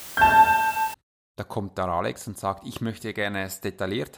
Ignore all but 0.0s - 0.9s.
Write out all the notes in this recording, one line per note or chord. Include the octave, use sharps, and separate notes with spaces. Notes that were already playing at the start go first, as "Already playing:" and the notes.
A5 G6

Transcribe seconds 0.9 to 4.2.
Da kommt der Alex und sagt, ich möchte gerne es detailliert